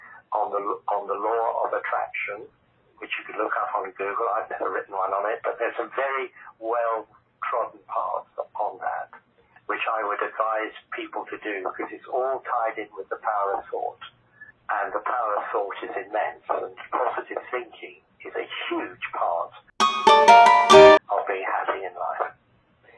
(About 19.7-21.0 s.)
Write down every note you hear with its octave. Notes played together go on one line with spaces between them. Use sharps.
C#6 D#6
A4 D5
A#4 F5
B5
D#4 G4 D5 D6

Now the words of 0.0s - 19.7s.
on the on the law of attraction, which you can look up on Google. I've never written one on it, but there's some very well trodden paths on that which I would advise people to do because it's all tied in with the power of thought. And the power of thought is immense and positive thinking is a huge part